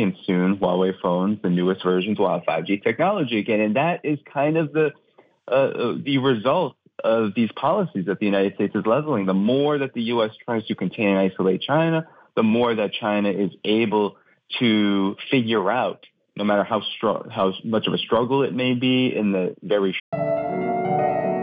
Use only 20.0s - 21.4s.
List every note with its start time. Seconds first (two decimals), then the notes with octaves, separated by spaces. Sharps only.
20.13 D3 E5
20.37 F5
20.49 F#3 A#3
20.61 F5
20.85 D3 F#5
20.99 D#5
21.09 E5
21.20 F#3 A#3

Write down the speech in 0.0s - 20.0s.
And soon, Huawei phones, the newest versions, will have 5G technology again. And that is kind of the uh, uh, the result of these policies that the United States is leveling. The more that the U.S. tries to contain and isolate China, the more that China is able to figure out, no matter how strong, how much of a struggle it may be in the very